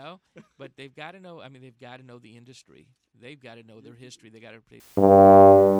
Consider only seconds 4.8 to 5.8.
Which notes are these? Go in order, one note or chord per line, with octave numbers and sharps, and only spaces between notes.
G2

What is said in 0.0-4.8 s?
know, but they've got to know. I mean, they've got to know the industry. They've got to know their history. They got to play